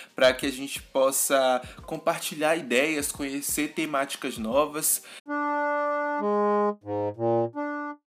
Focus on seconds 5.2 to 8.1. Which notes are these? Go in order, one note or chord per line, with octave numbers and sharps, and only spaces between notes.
D4
G#3
G#2
A#2
D4